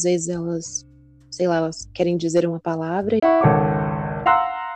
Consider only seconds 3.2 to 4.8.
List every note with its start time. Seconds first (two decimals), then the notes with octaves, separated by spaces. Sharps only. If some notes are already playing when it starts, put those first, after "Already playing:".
3.22 E4 F#5 C#6
3.41 G#1 C#2 A4 C#5 F#5 D6
4.26 F5 F#5 A#5 C6 E6 F#6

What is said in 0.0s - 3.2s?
vezes elas, sei lá, elas querem dizer uma palavra